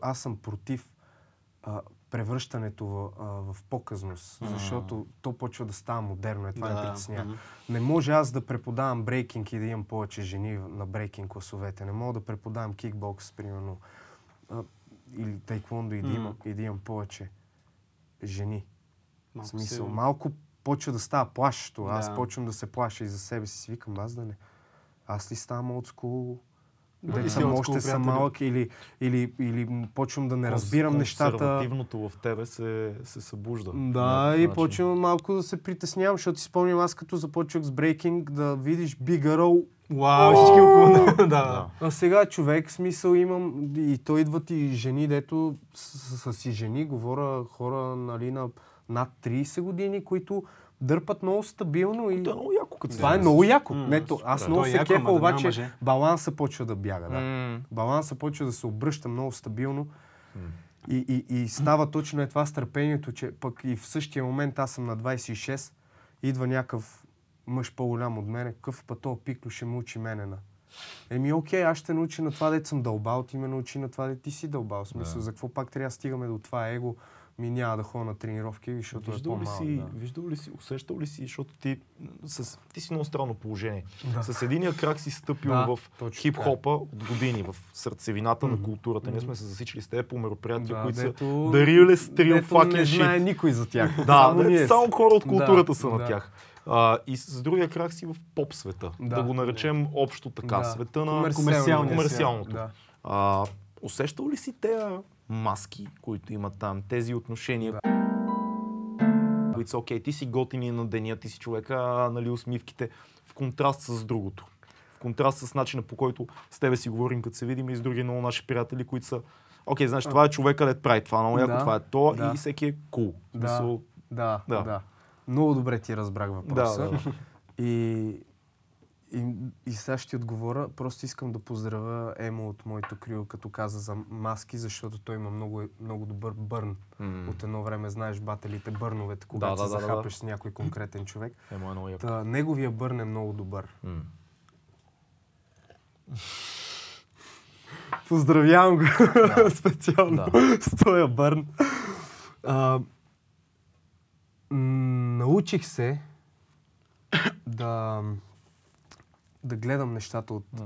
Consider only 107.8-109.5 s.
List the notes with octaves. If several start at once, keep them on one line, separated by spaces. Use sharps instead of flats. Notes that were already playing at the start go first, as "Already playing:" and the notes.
G3 A3 B3 D#4 A#4 G5
B5
D3 F3 A3 A#3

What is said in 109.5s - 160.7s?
които са окей, ти си готини на деня, ти си човека, нали, усмивките, в контраст с другото. В контраст с начина по който с тебе си говорим, като се видим и с други много наши приятели, които са Окей, знаеш, това е човека, дет прави това, много яко, Да, това е то да. и всеки е кул. Да. Cool. Да, Да. да, да. Много добре ти разбрах въпроса. Да, да. И, и, и сега ще ти отговоря. Просто искам да поздравя Емо от моето крио, като каза за маски, защото той има много, много добър бърн. М. От едно време знаеш бателите, бърновете, когато да, се да, да, захапеш с някой конкретен човек. Емо е много. Та, неговия бърн е много добър. М. Поздравявам го специално Да. с този бърн. А, научих се да, да гледам нещата от М.